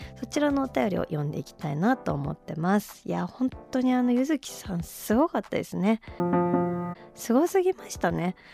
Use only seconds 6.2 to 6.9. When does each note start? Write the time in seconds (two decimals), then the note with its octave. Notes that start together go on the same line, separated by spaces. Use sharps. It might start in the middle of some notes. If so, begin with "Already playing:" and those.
Already playing: F3
6.33 F3
6.54 F3